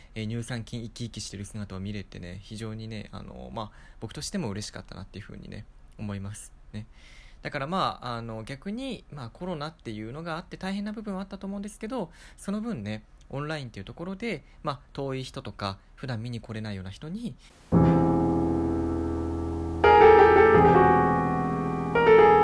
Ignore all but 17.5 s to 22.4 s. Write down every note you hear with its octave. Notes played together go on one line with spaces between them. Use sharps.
E1 E2 C3 E3
G#4 A#4
G4 A4
G4 A4
G4 A4
E1 E2 C3 G#4
G4
F#4 G#4
A#4
A4
G#4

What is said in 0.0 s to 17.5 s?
えー、乳酸菌生き生きしてる姿を見れてね、非常にね、あの、まあ、僕としても嬉しかったなっていうふうにね、思います。ね。だからまあ、あの、逆に、まあコロナっていうのがあって大変な部分はあったと思うんですけど、その分ね、オンラインっていうところで、まあ、遠い人とか、普段見に来れないような人に